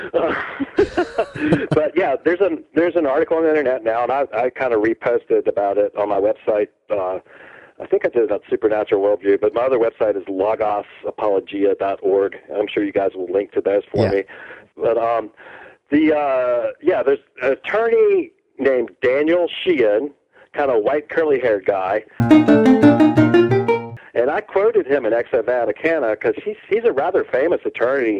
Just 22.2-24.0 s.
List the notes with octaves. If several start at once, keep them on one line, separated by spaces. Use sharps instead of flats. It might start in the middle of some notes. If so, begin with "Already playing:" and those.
Already playing: A#2
D#4
A3 D4
C4
A#2 D4
D#4
A#2 D#4
F4
A#2 G4
A#4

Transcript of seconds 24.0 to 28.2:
And I quoted him in Exo Vaticana because he's he's a rather famous attorney.